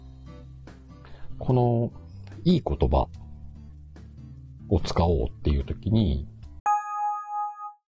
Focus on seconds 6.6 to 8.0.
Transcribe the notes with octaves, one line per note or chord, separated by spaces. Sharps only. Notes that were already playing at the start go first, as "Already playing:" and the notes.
G#5 D#6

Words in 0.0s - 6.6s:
この、いい言葉を使おうっていう時に、